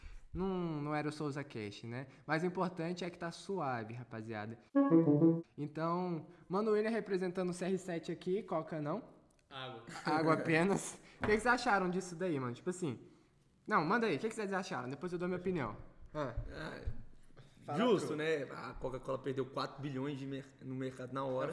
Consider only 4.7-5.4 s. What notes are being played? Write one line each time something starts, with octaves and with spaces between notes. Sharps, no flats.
C#4
E3
D3
E3